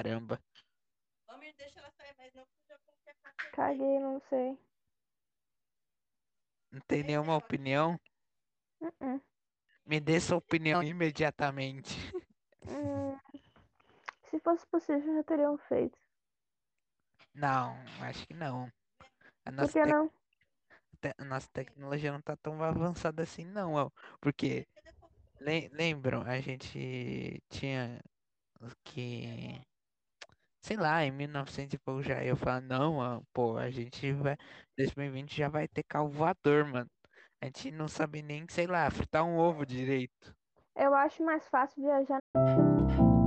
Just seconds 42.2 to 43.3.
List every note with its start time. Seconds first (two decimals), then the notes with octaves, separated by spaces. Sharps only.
42.35 C3 E5
42.56 E3 G3 D4
42.77 C2
42.98 A#2 F3 C4 E4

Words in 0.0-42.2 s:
nitrogênio, os caramba. Caguei, não sei. Não tem nenhuma opinião? Uh-uh. Me dê sua opinião imediatamente. Hum, se fosse possível, já teriam feito. Não, acho que não. A Por nossa, que tec- não? te- a nossa tecnologia não tá tão avançada assim, não. ó. Porque, le- lembram, a gente tinha que, sei lá, em 1900 e pouco já eu falar, não, ó, pô, a gente vai, 2020 já vai ter carro voador, mano. A gente não sabe nem, sei lá, fritar um ovo direito. Eu acho mais fácil viajar